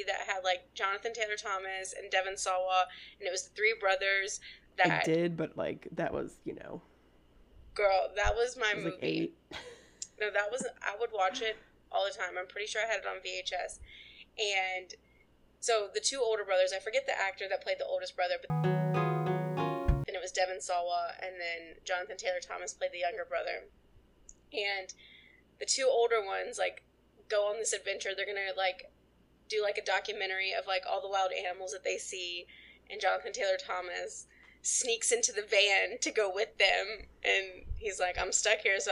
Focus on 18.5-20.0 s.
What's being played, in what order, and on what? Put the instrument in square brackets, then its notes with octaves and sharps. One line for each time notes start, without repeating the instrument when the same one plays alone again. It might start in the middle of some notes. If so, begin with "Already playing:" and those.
Already playing: [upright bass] D#3 [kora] B3 G#4
[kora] F#3
B3 F4 G#4
F#3
C#4 F4 A#4
[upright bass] C#3